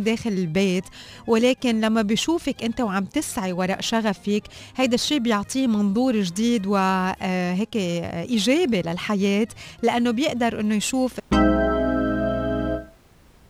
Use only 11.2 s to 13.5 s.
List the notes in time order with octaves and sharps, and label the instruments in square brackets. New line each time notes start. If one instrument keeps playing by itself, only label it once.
[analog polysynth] B1 G#3 C4 D#4 E5 G6